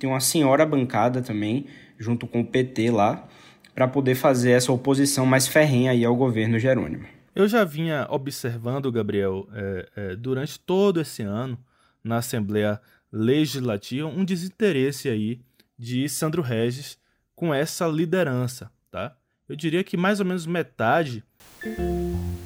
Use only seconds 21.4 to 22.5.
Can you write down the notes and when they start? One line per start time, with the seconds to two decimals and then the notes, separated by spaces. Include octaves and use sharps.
21.61 A3 F4 A6
21.78 C#2 F3 F4
22.14 F2